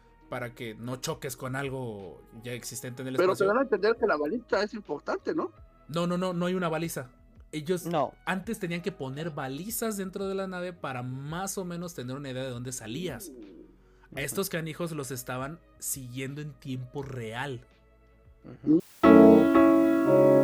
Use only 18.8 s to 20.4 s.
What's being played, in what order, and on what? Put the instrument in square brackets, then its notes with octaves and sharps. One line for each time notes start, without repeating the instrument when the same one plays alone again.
[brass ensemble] F#2 D#3 A3 [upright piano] C#4 E4
[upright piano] C#4 E4
[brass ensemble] C#3 G#3 D#4 F#4 C#5